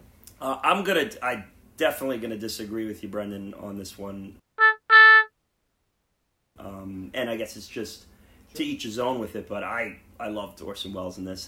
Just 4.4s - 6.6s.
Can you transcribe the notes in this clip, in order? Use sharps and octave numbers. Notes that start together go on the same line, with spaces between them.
A4
A4